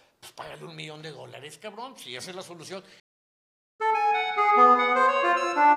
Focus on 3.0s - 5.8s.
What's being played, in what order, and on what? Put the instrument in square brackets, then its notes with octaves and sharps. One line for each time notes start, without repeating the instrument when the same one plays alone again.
[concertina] A4
G#5
F#5
G#4
B3
F#5
C5
C#5
F4
E6
D4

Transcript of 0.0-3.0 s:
Pues págale un millón de dólares, cabrón. Si esa es la solución.